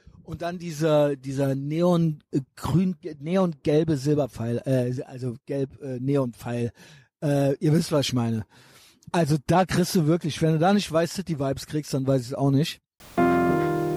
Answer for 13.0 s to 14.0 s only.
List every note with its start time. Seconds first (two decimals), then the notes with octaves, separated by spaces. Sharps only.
13.17 F2 C3 G3 F4
13.49 D#3 G3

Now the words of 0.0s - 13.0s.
und dann dieser dieser neon äh, grün neon gelbe Silberpfeil äh, also gelb äh, Neonpfeil. Äh, ihr wisst was ich meine. Also da kriegst du wirklich wenn du da nicht weißt die Vibes kriegst dann weiß ich es auch nicht.